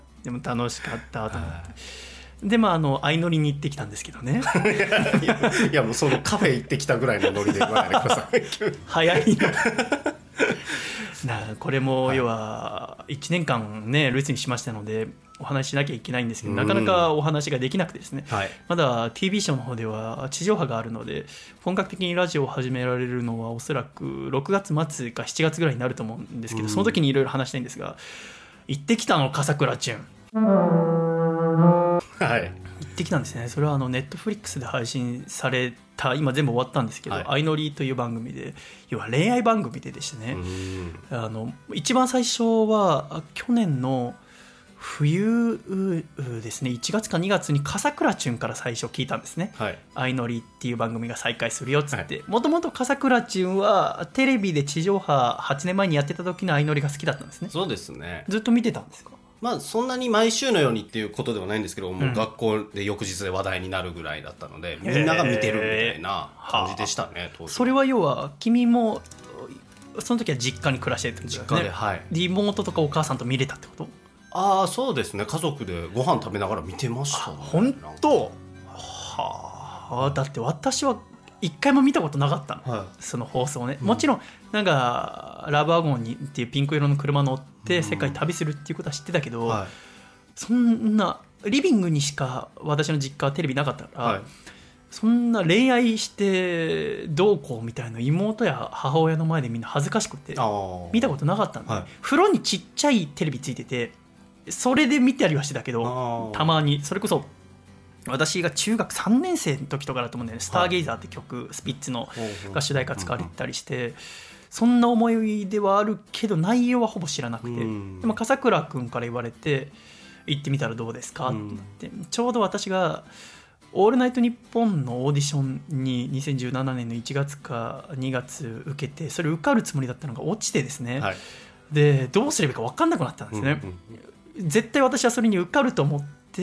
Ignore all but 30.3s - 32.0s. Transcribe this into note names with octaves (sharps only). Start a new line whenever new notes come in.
A3
G3
F3
E3
E3
F3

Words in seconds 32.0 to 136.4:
はい。行ってきたんですね。それはあのネットフリックスで配信された今全部終わったんですけどはい「相乗り」という番組で要は恋愛番組ででしてね、うん。あの一番最初はあ去年の冬 ですね1月か2月に笠倉チュンから最初聞いたんですね。はい「相乗り」っていう番組が再開するよっつって。もともと笠倉チュンはテレビで地上波8年前にやってた時の相乗りが好きだったんですね。そうですね。ずっと見てたんですか？まあそんなに毎週のようにっていうことではないんですけど、もう学校で翌日で話題になるぐらいだったので、みんなが見てるみたいな感じでしたね、当時。それは要は君もその時は実家に暮らしてるってことだよね。実家ではい。で妹とかお母さんと見れたってこと？ああそうですね。家族でご飯食べながら見てましたね本当？はあ。だって私は一回も見たことなかったの、はその放送ね、もちろんなんかラブワゴンにっていうピンク色の車乗って世界旅するっていうことは知ってたけど、はい。そんなリビングにしか私の実家はテレビなかったから、はい。そんな恋愛してどうこうみたいな妹や母親の前でみんな恥ずかしくて見たことなかったんで、はい。風呂にちっちゃいテレビついててそれで見たりはしてたけどたまにそれこそ 私が中学3年生の時とかだと思うんだよね「スターゲイザー」って曲、スピッツの が主題歌使われてたりして、そんな思い出はあるけど内容はほぼ知らなくて、うん。でも笠倉君から言われて行ってみたらどうですか？ってなって、ちょうど私が「オールナイトニッポン」のオーディションに2017年の1月か2月受けてそれ受かるつもりだったのが落ちてですね、はい。でどうすればいいか分かんなくなったんですね、絶対私はそれに受かると思って